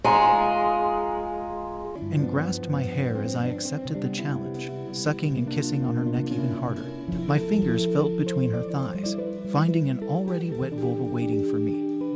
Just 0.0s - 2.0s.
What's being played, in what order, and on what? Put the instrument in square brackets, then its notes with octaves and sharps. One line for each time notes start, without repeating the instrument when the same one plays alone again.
[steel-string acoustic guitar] G#3 [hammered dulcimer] F4 A#5 C#6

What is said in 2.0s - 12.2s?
and grasped my hair as I accepted the challenge, sucking and kissing on her neck even harder. My fingers felt between her thighs, finding an already wet vulva waiting for me.